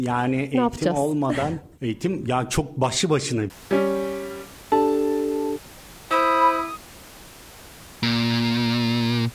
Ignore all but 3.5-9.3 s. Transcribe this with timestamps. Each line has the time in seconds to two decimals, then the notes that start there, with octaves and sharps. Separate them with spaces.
3.71 G3 C#4
4.72 D4 G4 A4 A5
6.11 E4 C5 B5 D#6
8.03 A#2